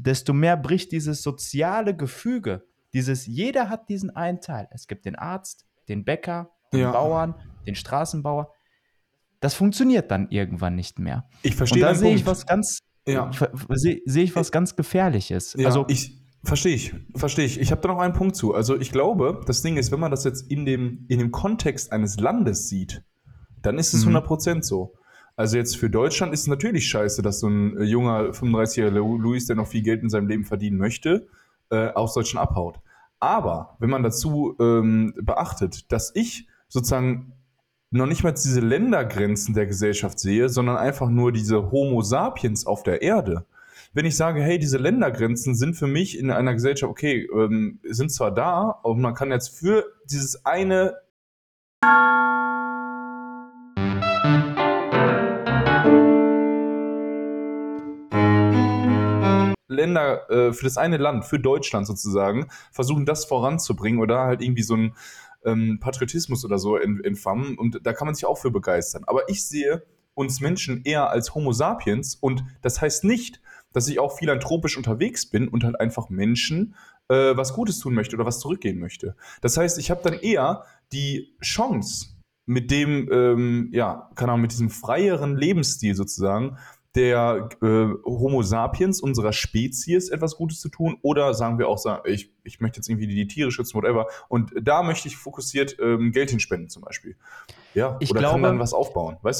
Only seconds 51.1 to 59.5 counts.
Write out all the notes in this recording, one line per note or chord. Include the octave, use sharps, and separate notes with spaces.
B3 A5 C#6 F6 G#6
G2
E5
D3
D4 F4 G4
C3 E3 F#3 A3 B3
G3 A#3
C2 A#3
D3 F#4 F#5 G#5
A3 D4 A4
G#2
B3
G#2
G3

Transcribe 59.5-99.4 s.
Länder, äh, für das eine Land, für Deutschland sozusagen, versuchen, das voranzubringen oder halt irgendwie so ein ähm, Patriotismus oder so entflammen. Und da kann man sich auch für begeistern. Aber ich sehe uns Menschen eher als Homo sapiens. Und das heißt nicht, dass ich auch philanthropisch unterwegs bin und halt einfach Menschen äh, was Gutes tun möchte oder was zurückgehen möchte. Das heißt, ich habe dann eher die Chance, mit dem, ähm, ja, keine Ahnung, mit diesem freieren Lebensstil sozusagen, der äh, Homo sapiens, unserer Spezies, etwas Gutes zu tun? Oder sagen wir auch, ich, ich möchte jetzt irgendwie die Tiere schützen, whatever. Und da möchte ich fokussiert ähm, Geld hinspenden zum Beispiel. Ja, Ich oder glaube- kann dann was aufbauen. Weißt